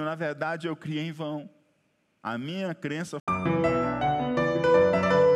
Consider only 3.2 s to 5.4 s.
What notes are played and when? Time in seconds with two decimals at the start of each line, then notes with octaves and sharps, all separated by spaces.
3.28 F#2 D6
3.45 E3
3.64 B1 E5
3.83 D4
4.01 D3 F#5
4.19 B3
4.37 E3 D5
4.55 E3
4.64 B4
4.74 F#2 D5
4.93 F#2 E5
5.03 D5
5.10 D3 B4